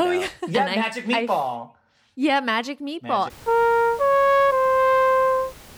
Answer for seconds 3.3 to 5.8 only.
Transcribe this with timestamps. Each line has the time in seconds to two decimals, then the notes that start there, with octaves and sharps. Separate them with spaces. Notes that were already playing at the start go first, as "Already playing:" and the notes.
3.48 A#4
4.00 C#5
4.52 C5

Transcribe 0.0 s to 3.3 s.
Oh, yeah, yeah Magic Meatball. I, yeah, Magic Meatball.